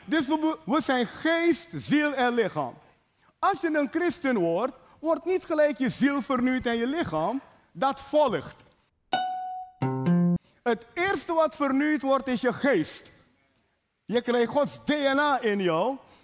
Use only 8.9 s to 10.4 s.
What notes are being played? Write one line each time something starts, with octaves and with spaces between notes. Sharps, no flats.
F#5
C3
F3